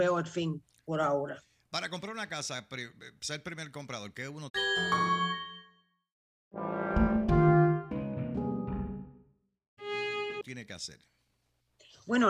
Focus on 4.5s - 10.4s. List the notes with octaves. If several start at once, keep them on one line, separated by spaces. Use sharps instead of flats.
G4 B4 G#6 A#6 G7
F2 F#4
C#6
A1 F3 G3
A3
D3 D#3 F4 G4
C#3 G#3 C#4 D#4 B4
C3 F3 A#3
G3 B3 G#4
F#1 C2
G#4